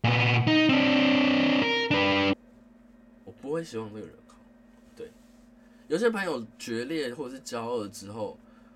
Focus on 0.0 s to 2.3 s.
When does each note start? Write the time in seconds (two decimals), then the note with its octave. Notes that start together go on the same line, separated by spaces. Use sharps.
0.04 A#2 B3
0.47 D#4
0.69 C4 D4
1.62 A#4
1.91 D4 B4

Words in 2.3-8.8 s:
我不会希望这个人好。对，有些朋友决裂或者是交恶之后，